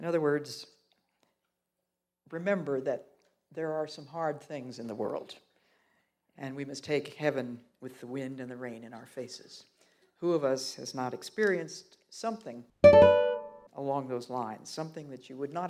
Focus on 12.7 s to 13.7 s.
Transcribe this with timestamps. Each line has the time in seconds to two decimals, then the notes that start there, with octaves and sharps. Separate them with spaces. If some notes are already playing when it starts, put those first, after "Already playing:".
12.84 D5
12.93 A4
13.02 B4